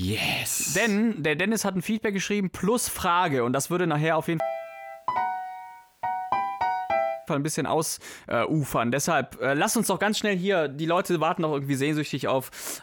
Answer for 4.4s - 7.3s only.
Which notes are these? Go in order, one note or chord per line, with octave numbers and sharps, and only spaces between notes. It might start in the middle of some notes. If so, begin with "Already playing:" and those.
Already playing: E5 G5
B5
F#5 A#5
F#5 A#5
G5 B5
F#5 A#5
E5 G5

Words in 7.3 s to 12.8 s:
Fall ein bisschen ausufern. Deshalb äh, lasst uns doch ganz schnell hier, die Leute warten doch irgendwie sehnsüchtig auf,